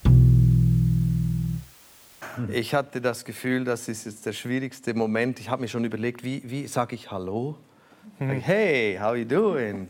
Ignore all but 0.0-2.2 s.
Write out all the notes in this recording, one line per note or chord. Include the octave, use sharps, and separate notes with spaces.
B1 E3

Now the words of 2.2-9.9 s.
Ich hatte das Gefühl, das ist jetzt der schwierigste Moment. Ich habe mir schon überlegt, wie, wie sage ich Hallo? Ich, Hey, how you doing?